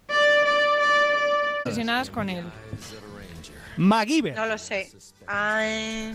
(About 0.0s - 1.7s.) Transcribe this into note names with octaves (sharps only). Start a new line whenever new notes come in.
D5
D5
D5
D5